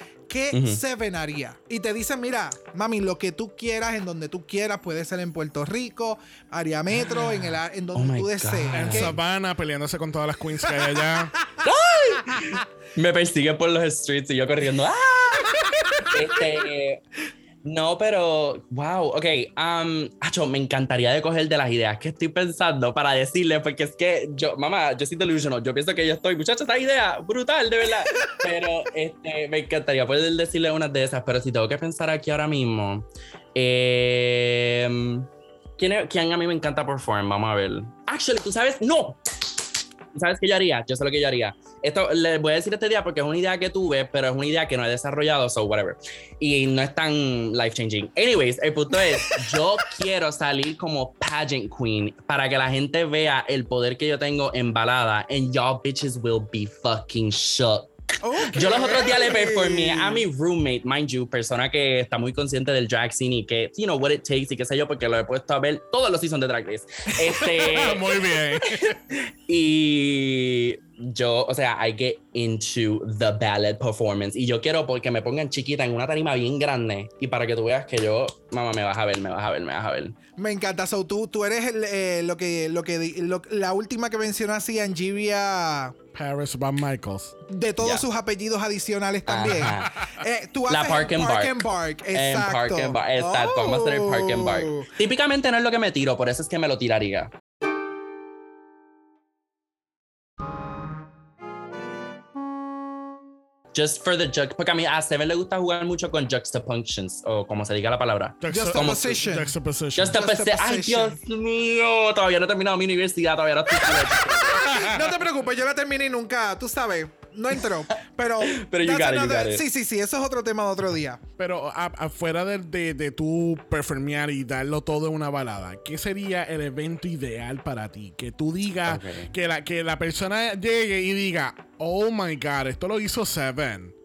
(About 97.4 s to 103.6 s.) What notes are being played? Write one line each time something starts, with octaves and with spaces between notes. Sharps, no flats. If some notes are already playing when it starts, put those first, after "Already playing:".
D#4 G4 A4
F#1 C#2 G2 D#3 G#3 C#4 D#6
A#2 F3 G#3 F4 G#4
D#3 G3 B3 B4 D5 A5
C#4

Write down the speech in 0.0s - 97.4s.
¿Qué se venaría? Y te dicen, mira, mami, lo que tú quieras, en donde tú quieras, puede ser en Puerto Rico, área metro, en, el, en donde Oh tú desees. En ¿Qué- Savannah, peleándose con todas las queens que hay allá. Me persigue por los streets y yo corriendo. ¡Ah! Este, no, pero wow, ok. Um, acho, me encantaría de coger de las ideas que estoy pensando para decirle, porque es que yo, mamá, yo soy delusional. Yo pienso que yo estoy, muchacha, esta idea brutal, de verdad. Pero este, me encantaría poder decirle unas de esas, pero si tengo que pensar aquí ahora mismo, eh, ¿quién, es- ¿quién a mí me encanta perform? Vamos a ver. Actually, tú sabes, no. ¿Sabes qué yo haría? Yo sé lo que yo haría. Esto les voy a decir este día porque es una idea que tuve, pero es una idea que no he desarrollado, so whatever. Y no es tan life changing. Anyways, el punto es, yo quiero salir como pageant queen para que la gente vea el poder que yo tengo en balada and y'all bitches will be fucking shook. Yo los otros días le performé a mi roommate, mind you, persona que está muy consciente del drag scene y que, you know, what it takes y qué sé yo, porque lo he puesto a ver todos los seasons de Drag Race. Este, Muy bien. y yo, o sea, I get into the ballet performance. Y yo quiero porque me pongan chiquita en una tarima bien grande. Y para que tú veas que yo, mamá, me vas a ver, me vas a ver, me vas a ver. Me encanta. So, tú, tú eres el, eh, lo que, lo que, lo- la última que mencionó así, Angivia, Paris Van Michaels. de todos sus apellidos adicionales también. Eh, tú La Park and Park Bark. and Bark. En Exacto. Park and Bark. Exacto, vamos a hacer el Park and Bark. Oh. Típicamente no es lo que me tiro, por eso es que me lo tiraría.